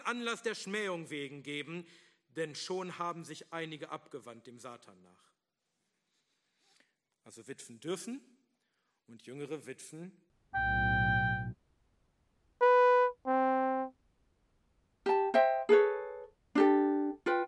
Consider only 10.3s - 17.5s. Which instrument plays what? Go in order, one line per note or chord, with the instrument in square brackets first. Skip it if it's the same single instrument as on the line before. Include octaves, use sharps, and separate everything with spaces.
[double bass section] B1 A2 [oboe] G5
[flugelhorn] B4
C4
[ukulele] G4 A5
C5 D#5 E5 G5
G#4 A4 B4 C#5
D4 G4 A4
F4 B4 G5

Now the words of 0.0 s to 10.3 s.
Anlass der Schmähung wegen geben, denn schon haben sich einige abgewandt dem Satan nach. Also Witwen dürfen und jüngere Witwen